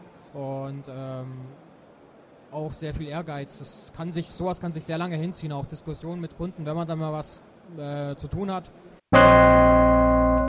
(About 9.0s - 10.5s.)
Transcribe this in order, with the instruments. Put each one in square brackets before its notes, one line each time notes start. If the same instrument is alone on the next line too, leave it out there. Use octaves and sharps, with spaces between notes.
[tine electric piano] A#1 C4 C#5 D#5 C6 F#6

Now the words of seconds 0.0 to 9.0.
und ähm, auch sehr viel Ehrgeiz. Das kann sich, sowas kann sich sehr lange hinziehen, auch Diskussionen mit Kunden, wenn man da mal was äh, zu tun hat.